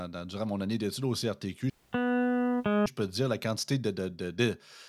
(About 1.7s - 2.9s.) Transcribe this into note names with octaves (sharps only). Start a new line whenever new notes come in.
B3
G#3